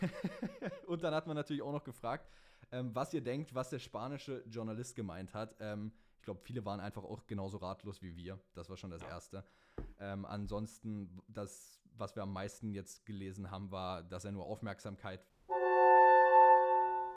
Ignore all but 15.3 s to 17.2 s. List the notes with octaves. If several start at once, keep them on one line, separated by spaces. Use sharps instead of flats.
F#4 C5 A5